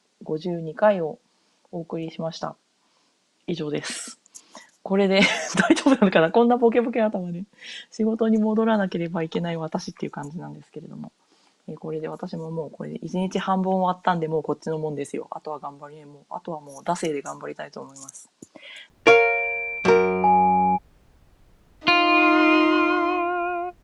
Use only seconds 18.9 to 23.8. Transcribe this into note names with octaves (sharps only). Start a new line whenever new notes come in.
A#4 C#5 F5 D7
F#2 A#4
G#5
D#4 F4 C6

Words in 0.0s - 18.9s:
52回を お送りしました。以上です。これで大丈夫なのかな？こんなボケボケ頭で仕事に戻らなければいけない私っていう感じなんですけれども。えこれで私ももうこれで1日半分終わったんでもうこっちのもんですよ。あとは頑張りね、もう、あとはもう惰性で頑張りたいと思います。